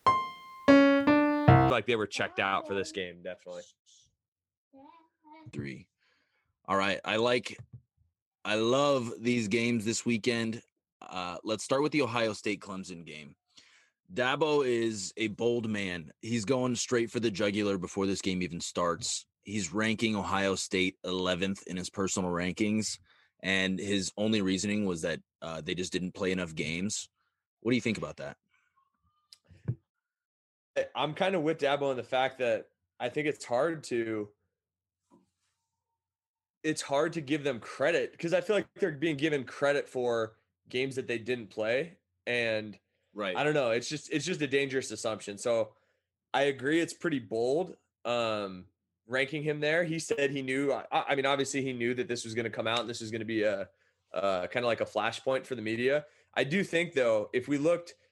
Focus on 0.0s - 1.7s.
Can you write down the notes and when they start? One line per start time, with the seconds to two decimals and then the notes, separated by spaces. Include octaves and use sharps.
0.07 C6
0.68 C#4
1.07 D4
1.48 C2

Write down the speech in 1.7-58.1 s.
like they were checked out for this game, definitely. three. All right. I like, I love these games this weekend. Uh, let's start with the Ohio State Clemson game. Dabo is a bold man. He's going straight for the jugular before this game even starts. He's ranking Ohio State 11th in his personal rankings. And his only reasoning was that uh, they just didn't play enough games. What do you think about that? I'm kind of with Dabo on the fact that I think it's hard to it's hard to give them credit because I feel like they're being given credit for games that they didn't play and Right. I don't know. It's just it's just a dangerous assumption. So I agree. It's pretty bold. Um, ranking him there, he said he knew. I, I mean, obviously he knew that this was going to come out and this was going to be a, uh kind of like a flashpoint for the media. I do think though, if we looked,